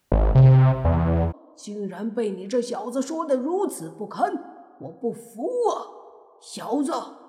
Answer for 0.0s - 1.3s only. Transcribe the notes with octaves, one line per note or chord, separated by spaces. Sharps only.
G#1
C3
E2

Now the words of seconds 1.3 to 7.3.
竟然被你这小子说的如此不堪，我不服啊！小子，